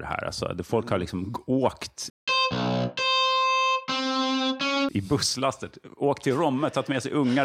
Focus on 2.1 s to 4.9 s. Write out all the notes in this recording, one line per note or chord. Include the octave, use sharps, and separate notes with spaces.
C5
B1
C5
C4
C#4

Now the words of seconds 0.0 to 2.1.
det här. Alltså, folk har liksom åkt